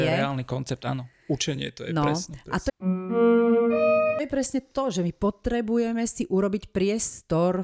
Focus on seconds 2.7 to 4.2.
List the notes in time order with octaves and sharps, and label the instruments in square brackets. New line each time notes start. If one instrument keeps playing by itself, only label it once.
[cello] F#3
A#3
D#5